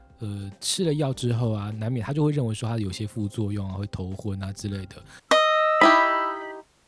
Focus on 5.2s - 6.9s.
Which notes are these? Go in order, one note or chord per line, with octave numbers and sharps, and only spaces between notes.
D#5 E6
D#4 E4 G4 B5